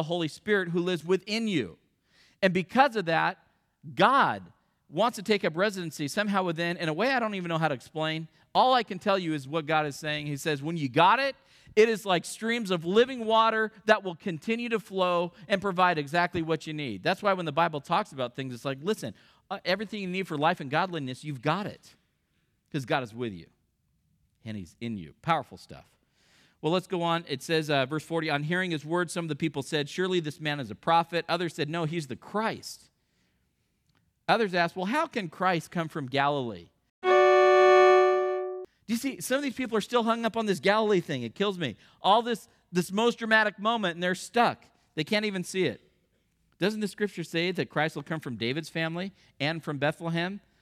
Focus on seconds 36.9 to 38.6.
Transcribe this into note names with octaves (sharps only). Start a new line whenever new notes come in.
F#4 D5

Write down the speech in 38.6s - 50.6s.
Do you see, some of these people are still hung up on this Galilee thing. It kills me. All this, this most dramatic moment, and they're stuck. They can't even see it. Doesn't the scripture say that Christ will come from David's family and from Bethlehem,